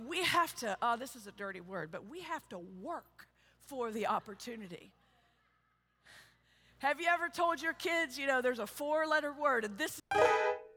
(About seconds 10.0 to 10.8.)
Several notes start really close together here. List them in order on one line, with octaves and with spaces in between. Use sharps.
G5 G#4 D#5 B4 A4